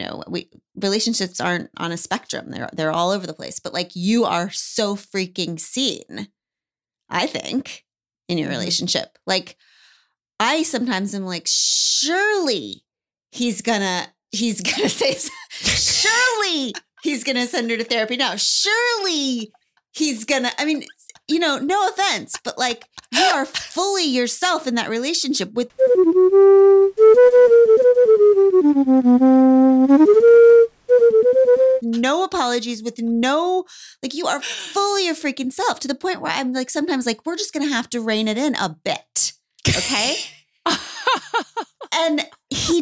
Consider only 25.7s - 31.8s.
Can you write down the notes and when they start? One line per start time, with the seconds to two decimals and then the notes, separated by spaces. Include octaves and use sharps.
25.80 C5
25.88 B4
25.96 F#4
26.05 E4
26.14 F#4
26.31 G4
26.99 A4
27.16 B4
27.32 B4
27.49 A#4
27.67 A4
27.78 C5
27.83 B4
27.95 B4
28.07 A4
28.18 G#4
28.35 G4
28.52 F#4
28.63 D4
28.74 C#4
28.86 C4
29.03 B3
29.19 C4
29.88 C#4
29.98 D#4
30.07 G#4
30.15 A4
30.21 A#4
30.90 B4
31.00 A#4
31.12 A4
31.24 B4
31.34 C5
31.46 B4
31.58 C5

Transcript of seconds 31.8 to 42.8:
no apologies, with no, like you are fully your freaking self to the point where I'm like, sometimes like, we're just gonna have to rein it in a bit. Okay. and he